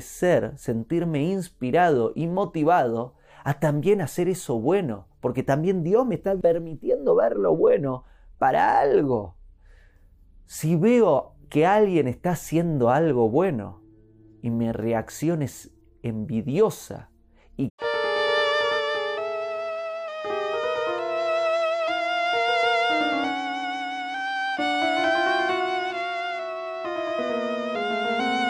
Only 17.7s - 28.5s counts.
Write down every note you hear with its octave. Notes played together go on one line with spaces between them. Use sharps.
A#4 D5
A4
G#4
A4
A#4
A4
A#4
A4
G#4
G#4 E5
D#5
G#4
G4
A#4
B4
A#4
F4
E5
E4 F5
A#4
B4
A#4
D#4
D4
C#4
C#4 F#5
G5
D4 F#5
E4
F4
E4 G5
F4
F#4
F4
F#4 F#5
F5
E5
F4 D#5
E4
E4
B3
A#3
G#3 F5
A3
A#3
C4 F#5